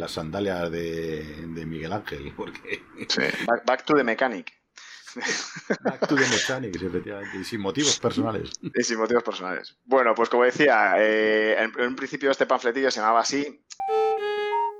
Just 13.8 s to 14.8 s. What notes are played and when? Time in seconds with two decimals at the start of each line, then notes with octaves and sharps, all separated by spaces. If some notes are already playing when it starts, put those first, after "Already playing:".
Already playing: G5
13.89 A4
14.20 G#4
14.51 A#5